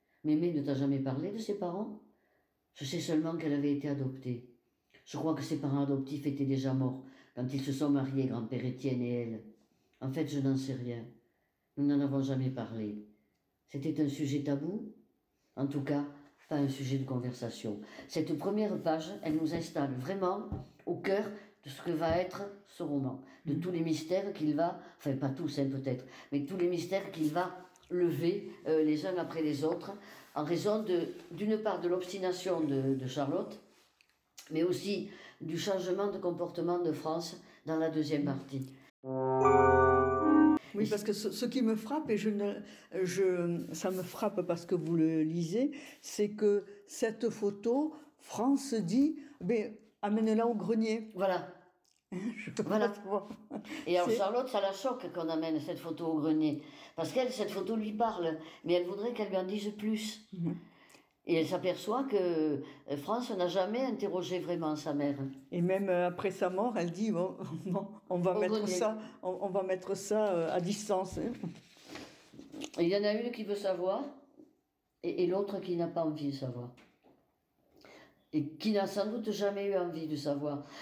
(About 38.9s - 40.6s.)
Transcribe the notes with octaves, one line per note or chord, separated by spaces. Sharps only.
C3
F2 B3 G#4 F#5 B5 D6
B3 C#4 D#4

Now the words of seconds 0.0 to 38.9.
Mémé ne t'a jamais parlé de ses parents? Je sais seulement qu'elle avait été adoptée. Je crois que ses parents adoptifs étaient déjà morts quand ils se sont mariés, grand-père Étienne et elle. En fait, je n'en sais rien. Nous n'en avons jamais parlé. C'était un sujet tabou? En tout cas, pas un sujet de conversation. Cette première page, elle nous installe vraiment au cœur de ce que va être ce roman, de tous les mystères qu'il va, enfin pas tous hein, peut-être, mais tous les mystères qu'il va lever euh, les uns après les autres, en raison d'une part de l'obstination de, Charlotte, mais aussi du changement de comportement de France dans la deuxième partie.